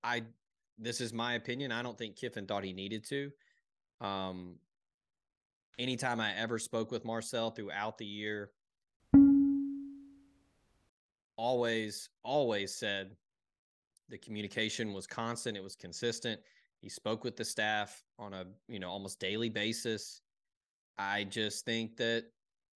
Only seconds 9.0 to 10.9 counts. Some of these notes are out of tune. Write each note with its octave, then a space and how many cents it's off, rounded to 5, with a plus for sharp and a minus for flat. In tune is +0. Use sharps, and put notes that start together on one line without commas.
C#4 +10